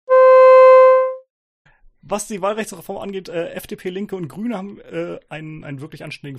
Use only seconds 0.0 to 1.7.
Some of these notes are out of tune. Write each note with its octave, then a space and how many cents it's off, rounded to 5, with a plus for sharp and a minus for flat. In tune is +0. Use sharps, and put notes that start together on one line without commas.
C5 -15